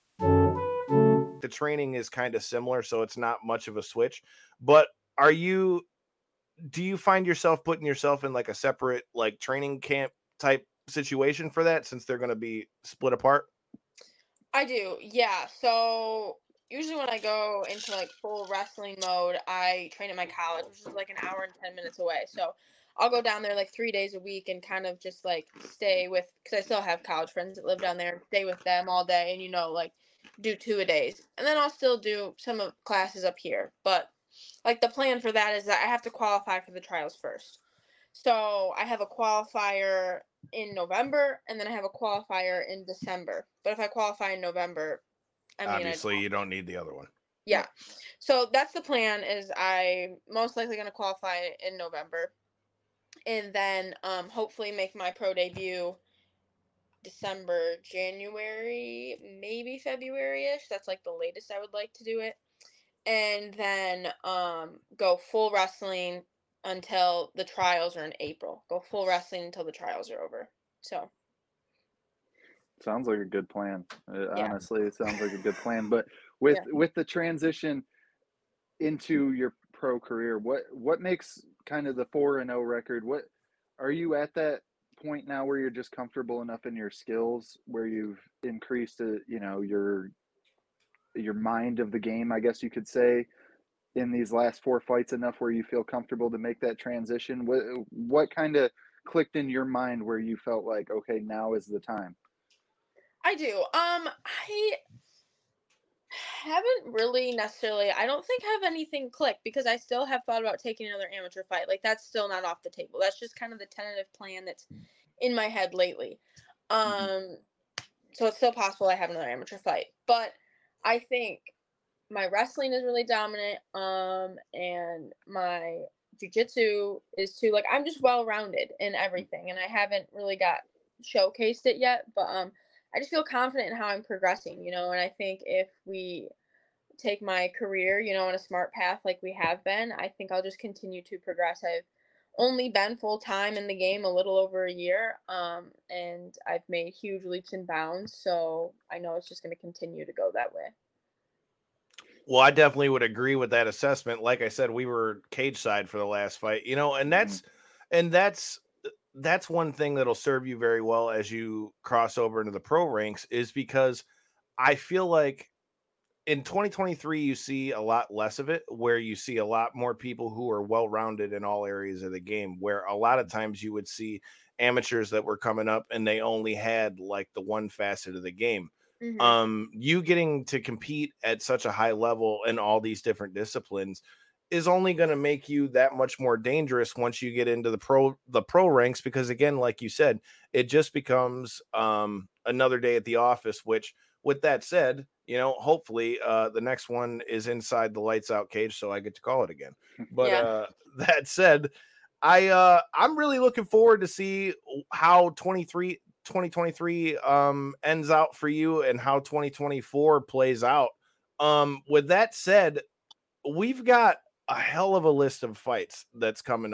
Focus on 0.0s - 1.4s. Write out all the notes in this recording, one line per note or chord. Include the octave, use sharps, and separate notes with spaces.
F#2 D#3 F#3 C#4 A4
B4
C#3 F#3 A3 A4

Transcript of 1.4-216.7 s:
the training is kind of similar, so it's not much of a switch. But are you? Do you find yourself putting yourself in like a separate like training camp type situation for that since they're going to be split apart? I do, yeah. So usually when I go into like full wrestling mode, I train at my college, which is like an hour and ten minutes away. So I'll go down there like three days a week and kind of just like stay with because I still have college friends that live down there, stay with them all day, and you know like do two a days, and then I'll still do some of classes up here. But like the plan for that is that I have to qualify for the trials first. So I have a qualifier in November, and then I have a qualifier in December. But if I qualify in November, I mean, Obviously, you don't need the other one. yeah. So that's the plan. Is I most likely going to qualify in November, and then um, hopefully make my pro debut December, January, maybe February ish. That's like the latest I would like to do it. And then um, go full wrestling until the trials are in April. Go full wrestling until the trials are over. So sounds like a good plan. Uh, yeah. Honestly, it sounds like a good plan. But with yeah. with the transition into your pro career, what what makes kind of the four and zero oh record? What are you at that point now where you're just comfortable enough in your skills where you've increased uh, you know your your mind of the game i guess you could say in these last four fights enough where you feel comfortable to make that transition what what kind of clicked in your mind where you felt like okay now is the time i do. Um i haven't really necessarily i don't think have anything clicked because i still have thought about taking another amateur fight. Like that's still not off the table. That's just kind of the tentative plan that's in my head lately. Mm-hmm. um so it's still possible i have another amateur fight. But i think my wrestling is really dominant um and my jiu-jitsu is too like i'm just well rounded in everything and i haven't really got showcased it yet but um I just feel confident in how I'm progressing, you know, and I think if we take my career, you know, on a smart path like we have been, I think I'll just continue to progress. I've only been full time in the game a little over a year, um, and I've made huge leaps and bounds. So I know it's just going to continue to go that way. Well, I definitely would agree with that assessment. Like I said, we were cage side for the last fight, you know, and that's mm-hmm. and that's that's one thing that'll serve you very well as you cross over into the pro ranks is because I feel like in 2023 you see a lot less of it where you see a lot more people who are well rounded in all areas of the game where a lot of times you would see amateurs that were coming up and they only had like the one facet of the game mm-hmm. um you getting to compete at such a high level in all these different disciplines is only going to make you that much more dangerous once you get into the pro the pro ranks because again like you said it just becomes um another day at the office which with that said you know hopefully uh the next one is inside the lights out cage so i get to call it again but yeah. uh that said i uh i'm really looking forward to see how 23 2023 um ends out for you and how 2024 plays out um with that said we've got a hell of a list of fights that's coming